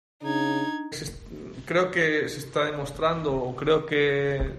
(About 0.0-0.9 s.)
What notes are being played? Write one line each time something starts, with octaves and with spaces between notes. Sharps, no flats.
C#3 D4 D#4 G#6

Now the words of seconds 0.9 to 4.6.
se, creo que se está demostrando, o creo que,